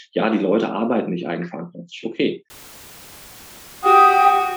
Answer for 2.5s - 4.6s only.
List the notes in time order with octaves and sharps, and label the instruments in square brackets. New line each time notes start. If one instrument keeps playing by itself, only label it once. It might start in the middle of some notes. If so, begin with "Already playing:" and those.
[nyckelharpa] F#4 [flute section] G4 G5 D#6